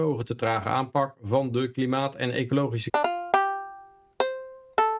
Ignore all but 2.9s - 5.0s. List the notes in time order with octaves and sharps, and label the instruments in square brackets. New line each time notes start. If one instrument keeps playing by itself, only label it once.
[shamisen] D4
F4
G4
C5
A4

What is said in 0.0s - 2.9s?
ogen te trage aanpak van de klimaat- en ecologische